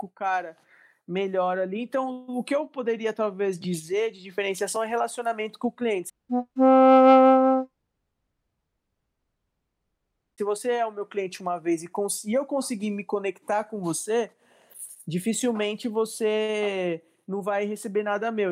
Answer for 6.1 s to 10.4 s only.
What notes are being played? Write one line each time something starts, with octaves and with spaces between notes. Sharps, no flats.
B3
C4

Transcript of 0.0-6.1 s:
com o cara melhor ali. Então, o que eu poderia talvez dizer de diferenciação é relacionamento com o cliente.